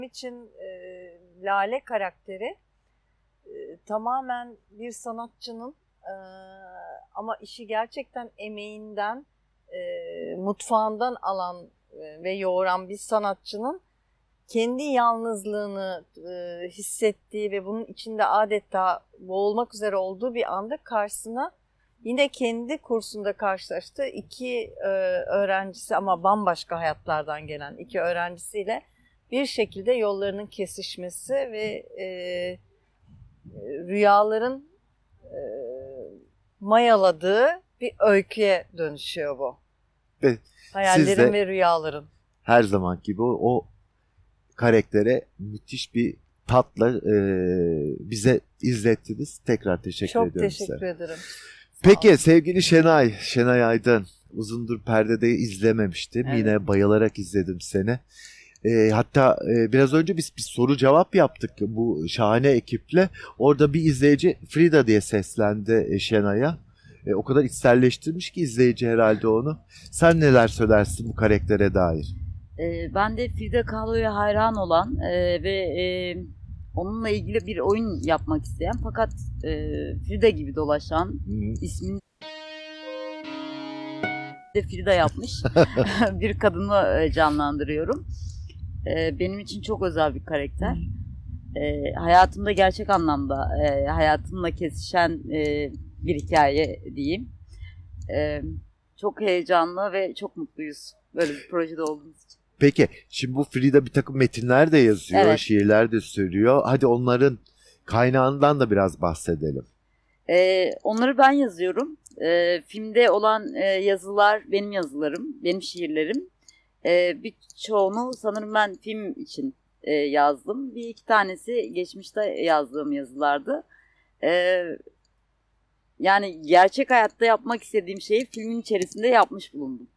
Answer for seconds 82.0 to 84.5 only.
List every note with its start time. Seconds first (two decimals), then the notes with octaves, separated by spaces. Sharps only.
82.22 D#4
82.84 C5
83.24 C#3 D#4
84.03 F#5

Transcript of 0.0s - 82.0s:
için e, Lale karakteri e, tamamen bir sanatçının e, ama işi gerçekten emeğinden, e, mutfağından alan e, ve yoğuran bir sanatçının kendi yalnızlığını e, hissettiği ve bunun içinde adeta boğulmak üzere olduğu bir anda karşısına yine kendi kursunda karşılaştığı iki e, öğrencisi ama bambaşka hayatlardan gelen iki öğrencisiyle bir şekilde yollarının kesişmesi ve e, rüyaların e, mayaladığı bir öyküye dönüşüyor bu. Ve Hayallerin ve rüyaların. Her zaman gibi o, o karaktere müthiş bir tatla e, bize izlettiniz. Tekrar teşekkür Çok ediyorum teşekkür size. ederim. Peki sevgili Şenay, Şenay Aydın. Uzundur perdede izlememiştim. Evet. Yine bayılarak izledim seni. E, hatta e, biraz önce biz bir soru cevap yaptık bu şahane ekiple. Orada bir izleyici Frida diye seslendi e, Şenay'a. E, o kadar içselleştirmiş ki izleyici herhalde onu. Sen neler söylersin bu karaktere dair? Ee, ben de Frida Kahlo'ya hayran olan e, ve e, onunla ilgili bir oyun yapmak isteyen fakat e, Frida gibi dolaşan, Hı. ismini